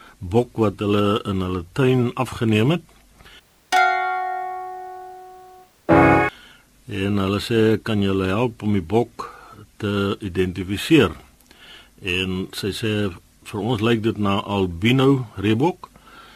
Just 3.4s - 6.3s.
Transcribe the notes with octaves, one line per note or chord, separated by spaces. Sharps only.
F#4 F5 G#5
C2 F#2 E3 E4 F#4 G#4 C5 D5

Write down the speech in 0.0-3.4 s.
bok wat hulle in hulle tuin afgeneem het.